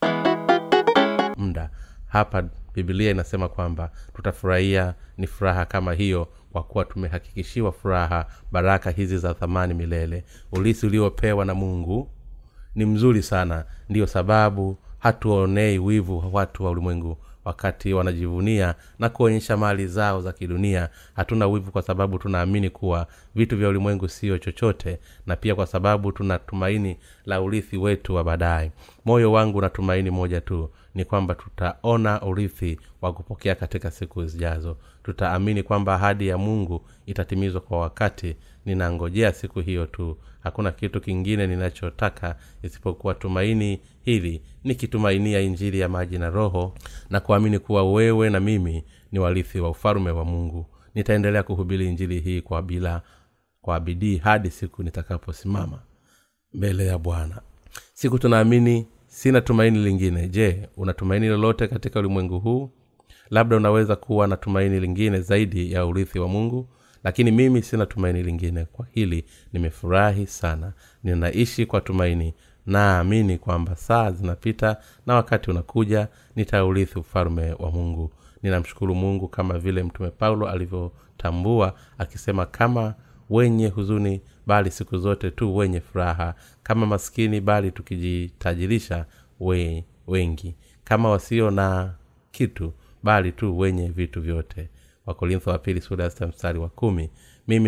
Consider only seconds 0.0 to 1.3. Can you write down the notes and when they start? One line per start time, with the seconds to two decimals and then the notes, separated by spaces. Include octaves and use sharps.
0.02 E3 G#3 B3 E4
0.25 E4 F#4
0.49 F4 G4
0.72 F#4 G#4
0.87 A#4
0.95 G#3 C#4 E4 G4 A4
1.19 F#4 G#4